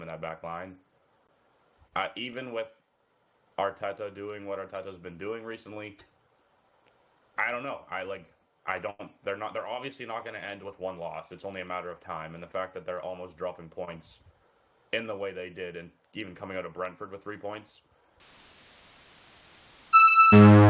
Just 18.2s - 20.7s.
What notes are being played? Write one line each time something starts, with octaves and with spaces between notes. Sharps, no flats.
E6
G#2